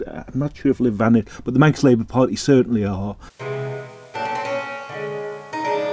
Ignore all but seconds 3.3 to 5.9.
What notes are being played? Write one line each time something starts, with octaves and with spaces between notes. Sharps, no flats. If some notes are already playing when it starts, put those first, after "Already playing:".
C3 E3 G#3 B3
A2 F#3 A#3 D4
C#4
C4
C#4
D3 F3 G#3
D#4
C#3 F3 G#3 D4